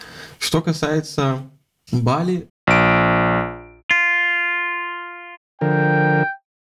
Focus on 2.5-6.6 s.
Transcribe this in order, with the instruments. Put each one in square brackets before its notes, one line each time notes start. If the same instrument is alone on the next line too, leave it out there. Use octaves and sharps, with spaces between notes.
[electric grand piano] A#1 D7
[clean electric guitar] F4
[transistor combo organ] D3 F3 A#4 [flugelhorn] G5